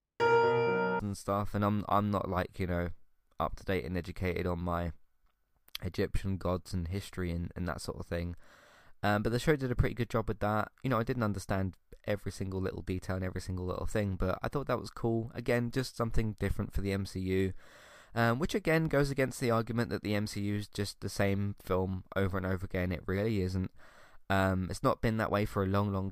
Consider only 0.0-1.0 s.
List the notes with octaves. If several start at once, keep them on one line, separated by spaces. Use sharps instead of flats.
B2 A#4
B2
F#3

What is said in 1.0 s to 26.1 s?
and stuff, and I'm I'm not like you know up to date and educated on my Egyptian gods and history and, and that sort of thing. Um, but the show did a pretty good job with that. You know, I didn't understand every single little detail and every single little thing, but I thought that was cool. Again, just something different for the MCU. Um, which again goes against the argument that the MCU is just the same film over and over again. It really isn't. Um, it's not been that way for a long, long